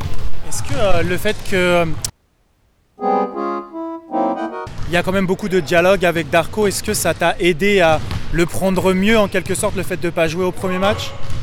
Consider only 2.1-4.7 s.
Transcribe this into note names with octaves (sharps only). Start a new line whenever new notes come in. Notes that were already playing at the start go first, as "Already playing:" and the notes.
G3 G#3 B3 C4 G#4
G#3 C#4 F4 G#4
E4
F#3 A#3 C4 D#4 E4
A3 A#3 E4 D#5 F#5 G5
F#4 A#4 D#5